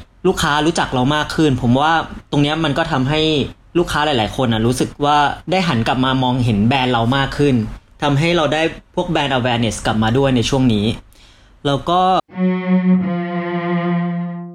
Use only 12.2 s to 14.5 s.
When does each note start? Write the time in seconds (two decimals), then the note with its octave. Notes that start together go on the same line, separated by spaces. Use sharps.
12.33 F#3
13.03 F3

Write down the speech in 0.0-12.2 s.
ลูกค้ารู้จักเรามากขึ้น ผมว่าตรงนี้มันก็ทำให้ลูกค้าหลาย ๆ คนนะรู้สึกว่าได้หันกลับมามองเห็นแบรนด์เรามากขึ้นทำให้เราได้ พวกแบรนด์ awareness กลับมาด้วยในช่วงนี้ แล้วก็